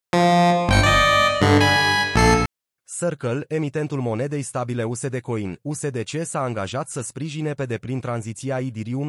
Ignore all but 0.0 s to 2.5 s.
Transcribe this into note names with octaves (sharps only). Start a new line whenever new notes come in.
F3
G1 G5 C#7
D5 D#5
G2 D3
G#5 B5
A#1 A4 C7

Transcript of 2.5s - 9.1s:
Circle, emitentul monedei stabile USD Coin, USDC s-a angajat să sprijine pe deplin tranziția Ethereum